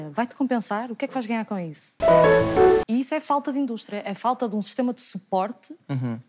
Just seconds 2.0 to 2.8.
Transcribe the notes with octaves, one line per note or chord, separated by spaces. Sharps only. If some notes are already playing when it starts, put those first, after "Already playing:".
E5
E3 B4 D#5
A4 C#5
A2
F#4 A4
A4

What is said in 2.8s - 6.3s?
E isso é falta de indústria, é falta de um sistema de suporte Uhum.